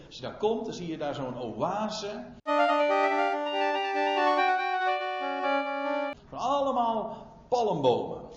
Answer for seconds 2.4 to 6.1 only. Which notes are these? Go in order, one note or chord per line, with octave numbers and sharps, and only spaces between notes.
D4 D#5
F5
D4 D#5
D5
G4 D#5
E5
D4
F5
D4
A#5
G4
A5
G4 A#5
A5
D4 A5
A#5
F#4 A5
C#6
F#4 G5
F#5
F#4 G5
F#5
F#4
D5
F#4
C#4
C#4 D5
C#4
D4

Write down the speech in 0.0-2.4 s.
Als je daar komt, dan zie je daar zo'n oase